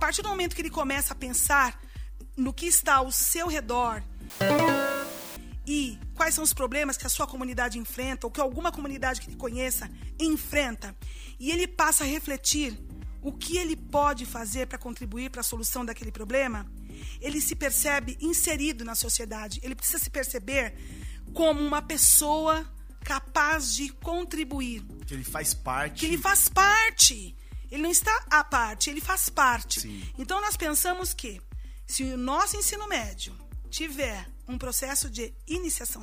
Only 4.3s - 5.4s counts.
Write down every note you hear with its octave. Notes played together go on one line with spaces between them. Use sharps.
G3
D4
E4
C#4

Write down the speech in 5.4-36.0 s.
e quais são os problemas que a sua comunidade enfrenta, ou que alguma comunidade que ele conheça enfrenta, e ele passa a refletir o que ele pode fazer para contribuir para a solução daquele problema, ele se percebe inserido na sociedade. Ele precisa se perceber como uma pessoa capaz de contribuir. Que ele faz parte. Que ele faz parte. Ele não está à parte, ele faz parte. Sim. Então nós pensamos que se o nosso ensino médio tiver um processo de iniciação